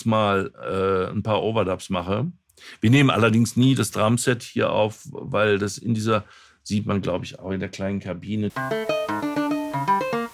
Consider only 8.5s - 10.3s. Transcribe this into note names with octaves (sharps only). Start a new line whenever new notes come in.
C3
A3
D#5
G#2
D4
D4
D#5
C#3
G3
C5
A#3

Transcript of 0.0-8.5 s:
mal äh, ein paar Overdubs mache. Wir nehmen allerdings nie das Drumset hier auf, weil das in dieser, sieht man glaube ich auch in der kleinen Kabine,